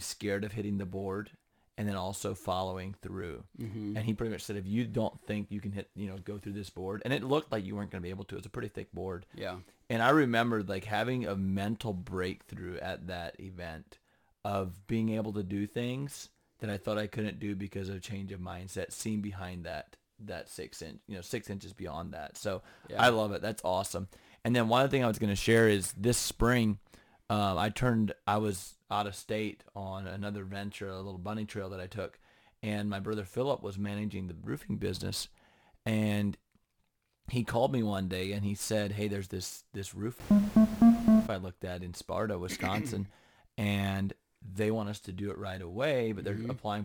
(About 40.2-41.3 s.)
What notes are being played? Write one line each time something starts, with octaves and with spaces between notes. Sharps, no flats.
G#3
A3
A#3
A3